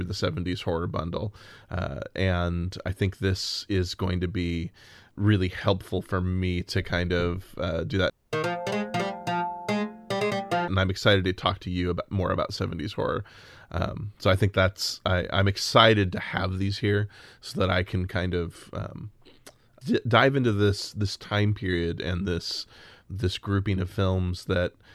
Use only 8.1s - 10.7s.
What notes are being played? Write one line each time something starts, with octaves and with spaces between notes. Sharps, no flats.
D#3
F3
G3
G#3
F3
G3
F3
G#3
G3
G#3
G3
F3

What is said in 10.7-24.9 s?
And I'm excited to talk to you about more about 70s horror. Um, so I think that's I, am excited to have these here so that I can kind of um, d- dive into this this time period and this this grouping of films that